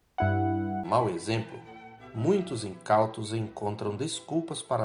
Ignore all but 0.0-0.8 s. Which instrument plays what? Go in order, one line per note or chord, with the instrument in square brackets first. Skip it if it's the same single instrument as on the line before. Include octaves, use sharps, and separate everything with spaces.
[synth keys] G2 E4 F#5